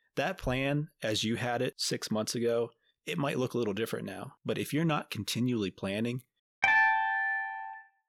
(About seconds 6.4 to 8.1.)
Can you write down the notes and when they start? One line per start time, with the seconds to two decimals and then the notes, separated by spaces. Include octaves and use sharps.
6.64 G5 A5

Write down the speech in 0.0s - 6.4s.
That plan, as you had it six months ago, it might look a little different now. But if you're not continually planning,